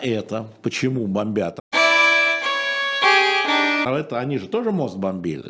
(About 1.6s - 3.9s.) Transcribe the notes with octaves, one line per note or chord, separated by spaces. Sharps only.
E4 D5
C#5
G4 G#4
D4 D#4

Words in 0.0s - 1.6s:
это, почему бомбят.